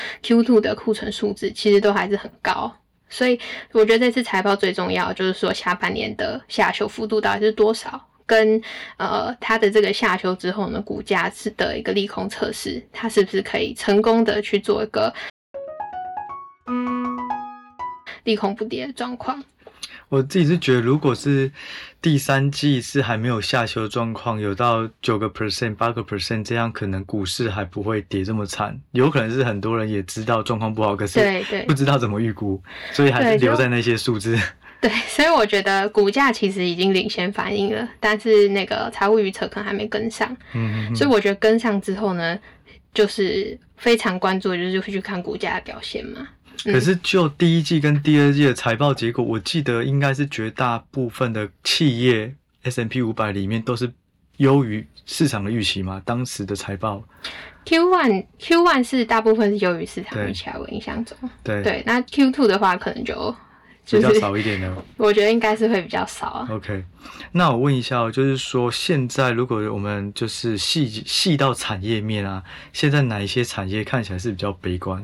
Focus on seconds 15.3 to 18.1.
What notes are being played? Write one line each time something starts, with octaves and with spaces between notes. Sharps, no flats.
C#5
D#5
G#5
F#5
F#5
G#5
C#6
B3 D#6
C#6
C#6
B5
G#5
B5